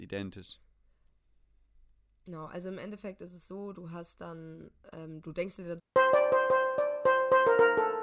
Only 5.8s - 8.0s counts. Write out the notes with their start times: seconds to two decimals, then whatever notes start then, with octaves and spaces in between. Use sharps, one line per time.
5.96 C5
6.13 D5
6.32 C5
6.50 C5
6.78 D5
7.05 C5
7.32 C5
7.47 A#4
7.59 A#4
7.77 A4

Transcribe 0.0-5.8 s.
identisch. Genau, also im Endeffekt ist es so, du hast dann, ähm, du denkst dir dann